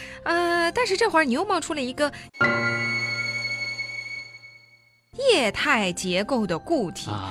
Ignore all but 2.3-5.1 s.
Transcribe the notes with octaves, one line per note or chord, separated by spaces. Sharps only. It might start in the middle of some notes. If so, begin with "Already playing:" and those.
A#2 F6 B6 C#7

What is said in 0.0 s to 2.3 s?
呃，但是这会儿你又冒出了一个